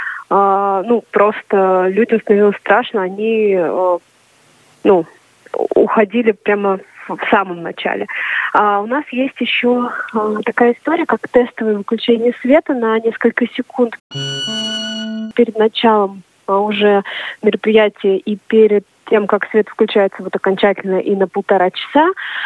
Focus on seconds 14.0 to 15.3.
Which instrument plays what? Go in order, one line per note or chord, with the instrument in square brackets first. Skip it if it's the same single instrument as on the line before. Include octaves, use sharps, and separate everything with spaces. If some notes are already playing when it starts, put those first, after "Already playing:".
[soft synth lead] C#3 [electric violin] F#6
[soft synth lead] A3